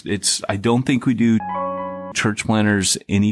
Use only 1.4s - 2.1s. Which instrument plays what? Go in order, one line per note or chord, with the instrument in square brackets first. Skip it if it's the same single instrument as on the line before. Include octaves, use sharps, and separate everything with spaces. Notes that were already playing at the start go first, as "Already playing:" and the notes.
Already playing: [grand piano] F#2 G#5
B5
C#4 C#6
B5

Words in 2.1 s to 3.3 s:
church planners any